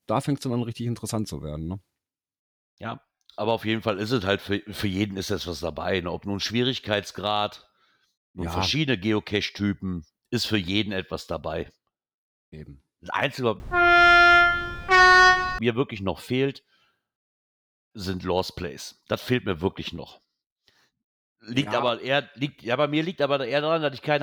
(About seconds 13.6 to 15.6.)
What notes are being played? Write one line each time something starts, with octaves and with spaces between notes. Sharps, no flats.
F4
F#4